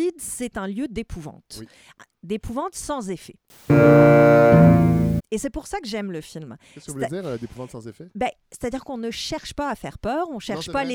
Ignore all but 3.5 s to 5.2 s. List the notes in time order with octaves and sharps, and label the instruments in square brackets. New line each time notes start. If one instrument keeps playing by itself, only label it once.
[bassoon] A#2 [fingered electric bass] D3
[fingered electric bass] A1 E2